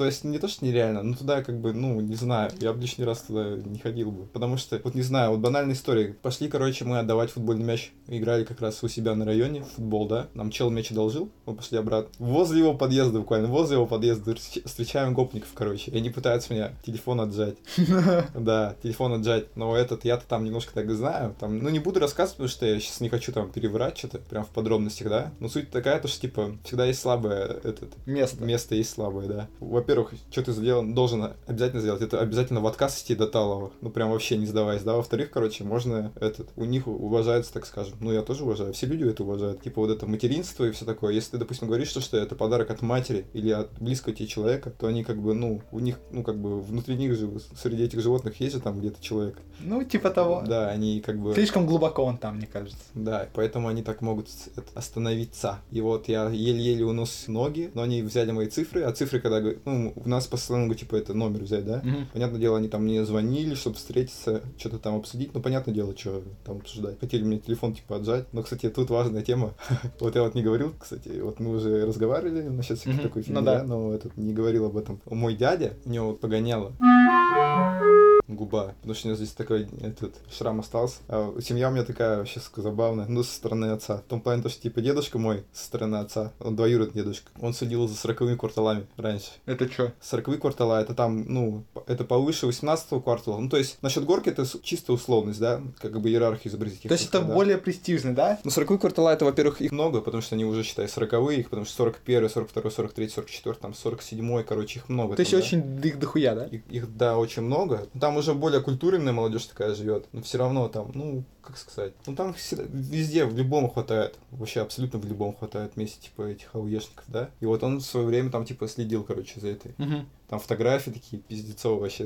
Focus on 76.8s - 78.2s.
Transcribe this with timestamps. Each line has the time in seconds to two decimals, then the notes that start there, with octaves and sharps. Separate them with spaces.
76.81 B3
77.06 F4
77.31 D3
77.55 F#3
77.80 G#4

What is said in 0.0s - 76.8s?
есть не то, что нереально, но туда как бы, ну, не знаю, я бы лишний раз туда не ходил бы. Потому что, вот не знаю, вот банальная история. Пошли, короче, мы отдавать футбольный мяч. Играли как раз у себя на районе футбол, да. Нам чел мяч одолжил, мы пошли обратно. Возле его подъезда буквально, возле его подъезда встречаем гопников, короче. И они пытаются меня телефон отжать. Да, телефон отжать. Но этот, я-то там немножко так знаю. Там, ну, не буду рассказывать, потому что я сейчас не хочу там переврать что-то, прям в подробностях, да. Но суть такая, то, что, типа, всегда есть слабое этот... Место. Место есть слабое, да. Во-первых, что ты сделал, должен обязательно сделать, это обязательно в отказ идти до Талова, ну прям вообще не сдаваясь, да. Во-вторых, короче, можно этот, у них уважается, так скажем, ну я тоже уважаю, все люди это уважают, типа вот это материнство и все такое. Если ты, допустим, говоришь, что, что это подарок от матери или от близкого тебе человека, то они как бы, ну, у них, ну как бы внутри них же, среди этих животных есть же там где-то человек. Ну, типа того. Да, они как бы... Слишком глубоко он там, мне кажется. Да, поэтому они так могут остановиться. И вот я еле-еле унос ноги, но они взяли мои цифры, а цифры, когда ну, у нас по сленгу, типа, это номер взять, да? Угу. Понятное дело, они там мне звонили, чтобы встретиться, что-то там обсудить, ну, понятное дело, что там обсуждать. Хотели мне телефон, типа, отжать, но, кстати, тут важная тема. вот я вот не говорил, кстати, вот мы уже разговаривали насчет всяких угу. такой фигни, ну, да. но этот не говорил об этом. Мой дядя, у него погоняла